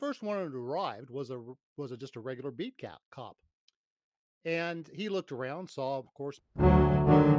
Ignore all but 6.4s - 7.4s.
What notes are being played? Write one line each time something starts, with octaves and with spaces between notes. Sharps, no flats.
D2 F#3
D3 D#3 F#3